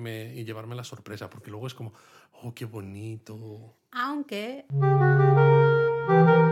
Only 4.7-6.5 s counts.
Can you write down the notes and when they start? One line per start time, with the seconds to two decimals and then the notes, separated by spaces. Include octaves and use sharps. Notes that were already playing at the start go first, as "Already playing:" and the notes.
Already playing: C#3
4.82 G4
5.00 F#4
5.18 G4
5.36 A#4
6.08 E3 G4
6.27 E3 A#4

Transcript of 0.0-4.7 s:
me, y llevarme la sorpresa, porque luego es como, oh, qué bonito. Aunque